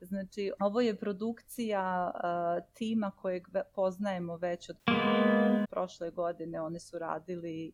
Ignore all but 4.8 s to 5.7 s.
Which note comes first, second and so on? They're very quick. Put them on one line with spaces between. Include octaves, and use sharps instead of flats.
A#3 G#3 B3